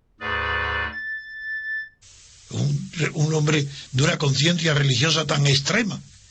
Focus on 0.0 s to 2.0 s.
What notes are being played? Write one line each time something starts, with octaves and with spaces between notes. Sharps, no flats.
D2 G#2 G#4 B4 D5
A6